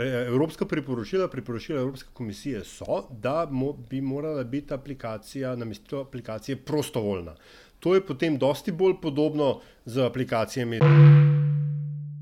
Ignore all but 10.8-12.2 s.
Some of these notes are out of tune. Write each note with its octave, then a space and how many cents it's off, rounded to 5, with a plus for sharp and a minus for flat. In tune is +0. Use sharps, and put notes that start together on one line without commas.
D3 -5